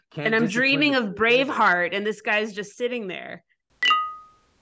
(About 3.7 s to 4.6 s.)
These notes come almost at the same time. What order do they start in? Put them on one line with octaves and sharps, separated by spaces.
B6 F#7 F7 D#6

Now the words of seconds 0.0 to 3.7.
Can't and i'm dreaming of braveheart and this guy's just sitting there